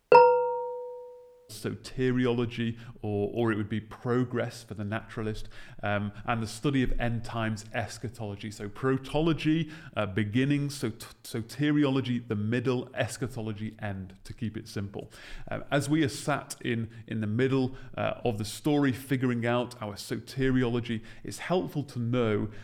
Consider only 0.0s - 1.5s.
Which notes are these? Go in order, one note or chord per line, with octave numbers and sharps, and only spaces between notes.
B4 A#5